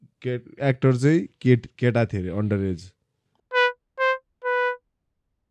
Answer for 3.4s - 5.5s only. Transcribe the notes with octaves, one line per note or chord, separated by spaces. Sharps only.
B4
C5
B4